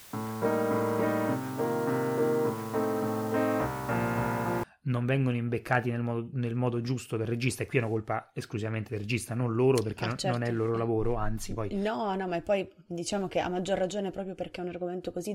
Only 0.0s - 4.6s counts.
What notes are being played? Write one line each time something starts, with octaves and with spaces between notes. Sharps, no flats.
A2
G3 A#3 D#4
A2
G3 A#3 D#4
C3
D#3 A#3 F4
C3
D#3 A#3 F4
A2
A3 C4 D#4
A2
A3 C4 D#4
C2
A#2 F3
C2
F3